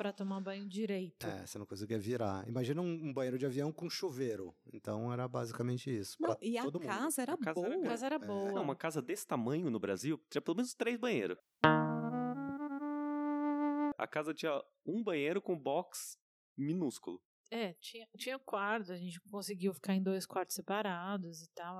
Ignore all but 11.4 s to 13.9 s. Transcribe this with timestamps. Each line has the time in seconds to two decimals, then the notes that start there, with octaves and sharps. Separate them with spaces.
11.64 D#3 A#3
11.87 A#3
12.01 A#3
12.11 B3
12.34 C#4
12.58 D4
12.69 C#4
12.80 D4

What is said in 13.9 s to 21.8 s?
A casa tinha um banheiro com box minúsculo. É, tinha, tinha quarto, a gente conseguiu ficar em dois quartos separados e tal.